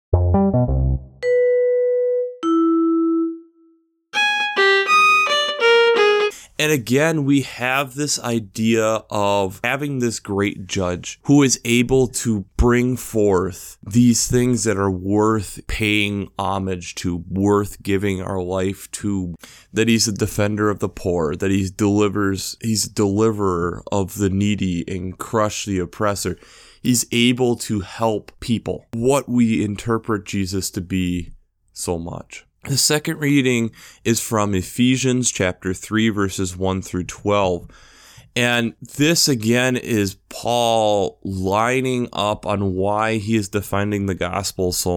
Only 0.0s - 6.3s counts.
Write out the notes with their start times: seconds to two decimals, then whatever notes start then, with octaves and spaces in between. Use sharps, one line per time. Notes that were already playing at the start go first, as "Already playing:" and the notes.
0.13 F2
0.34 G3
0.54 B2
0.68 C2
1.23 B4
2.43 E4
4.14 G#5
4.56 G4
4.88 D#6
5.28 D5
5.61 A#4
5.96 G#4